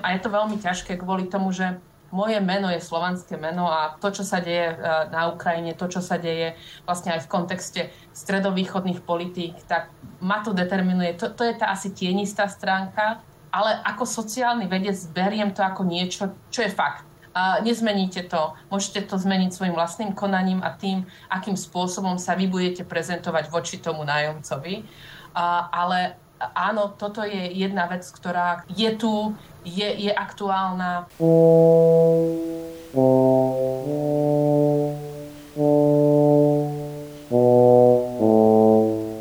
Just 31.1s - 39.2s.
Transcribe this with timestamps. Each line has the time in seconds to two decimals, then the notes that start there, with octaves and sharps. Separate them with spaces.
31.21 E3
32.96 C3
33.84 D3
35.59 D3
37.33 B2
38.20 A2